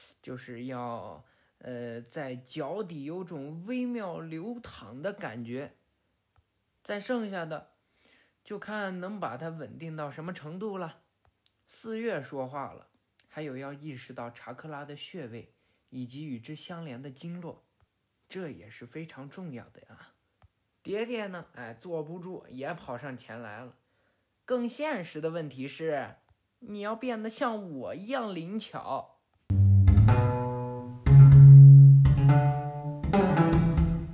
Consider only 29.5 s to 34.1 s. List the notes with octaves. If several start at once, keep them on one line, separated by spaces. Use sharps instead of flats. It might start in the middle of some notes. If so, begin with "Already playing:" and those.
Already playing: G2
G2
A2
B2
C#3
B2
C#3
D3
C#3
D3
E3
G3
F#3
D3
E3
E3
E3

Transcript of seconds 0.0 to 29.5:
就是要呃在脚底有种微妙流淌的感觉。再剩下的就看能把它稳定到什么程度了。四月说话了，还有要意识到查克拉的穴位以及与之相连的经络，这也是非常重要的呀。爹爹呢？哎，坐不住，也跑上前来了。更现实的问题是，你要变得像我一样灵巧。